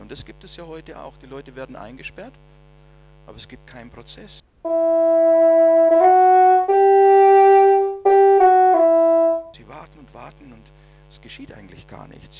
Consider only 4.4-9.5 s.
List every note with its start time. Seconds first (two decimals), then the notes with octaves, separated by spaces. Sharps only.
4.65 E4
5.90 E4
6.01 F#4
6.69 G4
8.05 G4
8.40 F#4
8.74 E4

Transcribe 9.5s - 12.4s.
Sie warten und warten und es geschieht eigentlich gar nichts.